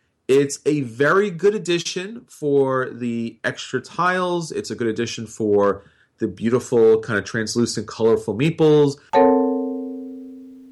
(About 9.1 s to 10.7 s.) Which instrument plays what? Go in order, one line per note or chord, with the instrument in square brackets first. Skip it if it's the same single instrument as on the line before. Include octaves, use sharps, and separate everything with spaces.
[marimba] C4 A4 A#4 C#5 F#5 A5